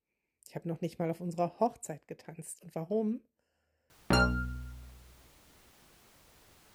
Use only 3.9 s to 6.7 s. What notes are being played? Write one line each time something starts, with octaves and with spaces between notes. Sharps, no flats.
B1 F6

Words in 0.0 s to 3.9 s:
Ich habe noch nicht mal auf unserer Hochzeit getanzt. Und warum?